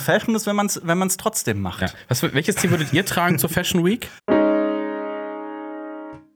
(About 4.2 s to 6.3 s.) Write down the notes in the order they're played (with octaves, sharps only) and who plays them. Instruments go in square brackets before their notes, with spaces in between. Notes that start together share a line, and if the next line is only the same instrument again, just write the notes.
[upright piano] G#3 C#4 D#4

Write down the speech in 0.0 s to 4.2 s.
Fashion ist, wenn man es wenn man's trotzdem macht. Ja. Was, welches Tier würdet ihr tragen zur Fashion Week?